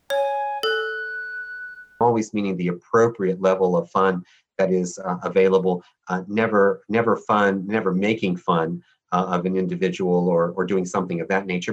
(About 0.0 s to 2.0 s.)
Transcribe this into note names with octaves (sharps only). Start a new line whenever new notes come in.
C#5 G#5
A4 F#6